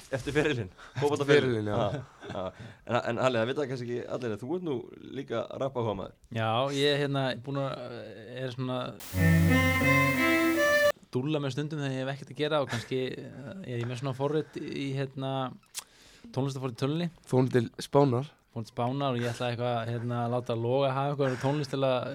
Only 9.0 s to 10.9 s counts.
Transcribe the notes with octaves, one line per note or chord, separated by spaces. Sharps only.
F#2 E3
C4
C#3 C5
C4 E4
D5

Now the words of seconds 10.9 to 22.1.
dúlla með stundum þegar ég hef ekkert að gera og kannski eh, er ég með svona forrið í hérna tónlistaforrið tölunni Fórum til Spánar. Til Spánar og ég ætlaði eitthvað hérna, að láta Loga hafa eitthvað tónlist til að